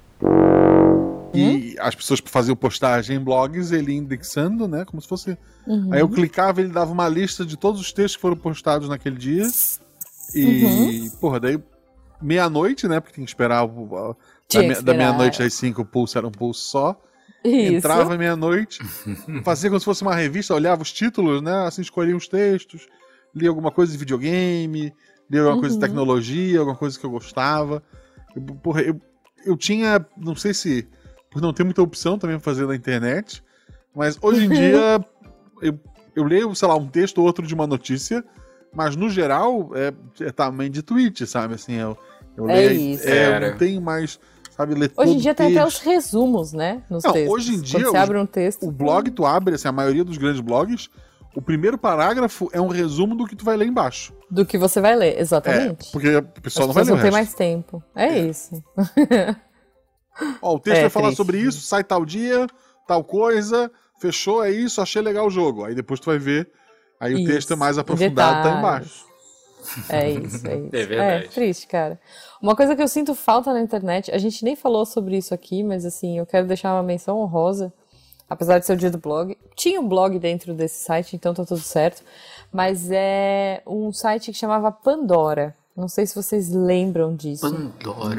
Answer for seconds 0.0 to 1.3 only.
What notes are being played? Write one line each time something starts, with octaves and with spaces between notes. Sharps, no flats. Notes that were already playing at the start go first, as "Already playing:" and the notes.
F#1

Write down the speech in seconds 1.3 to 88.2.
Que as pessoas faziam postagem em blogs, ele indexando, né? Como se fosse. Uhum. Aí eu clicava, ele dava uma lista de todos os textos que foram postados naquele dia. E, uhum. porra, daí meia-noite, né? Porque tem que esperar da, da meia-noite às cinco, o pulso era um pulso só. Isso. Entrava meia-noite, fazia como se fosse uma revista, olhava os títulos, né? Assim, escolhia os textos, lia alguma coisa de videogame, lia alguma uhum. coisa de uhum. tecnologia, alguma coisa que eu gostava. Eu, porra, eu, eu tinha, não sei se por não ter muita opção também pra fazer na internet, mas hoje em dia eu, eu leio, sei lá, um texto ou outro de uma notícia, mas no geral é, é tamanho de tweet, sabe? Assim, eu, eu é leio, isso. É, eu não tenho mais sabe, ler Hoje em dia tem até os resumos, né? Nos não, textos. Hoje em dia, você abre um texto, o blog tu abre, assim, a maioria dos grandes blogs, o primeiro parágrafo é um resumo do que tu vai ler embaixo. Do que você vai ler, exatamente. É, porque a pessoa As não vai ler não tem mais tempo. É, é. isso. Ó, o texto é, vai falar triste. sobre isso, sai tal dia, tal coisa, fechou, é isso, achei legal o jogo. Aí depois tu vai ver, aí isso. o texto é mais aprofundado, tá embaixo. É isso, é isso. É verdade. É triste, cara. Uma coisa que eu sinto falta na internet, a gente nem falou sobre isso aqui, mas assim, eu quero deixar uma menção honrosa, apesar de ser o dia do blog. Tinha um blog dentro desse site, então tá tudo certo, mas é um site que chamava Pandora. Não sei se vocês lembram disso. Pandora?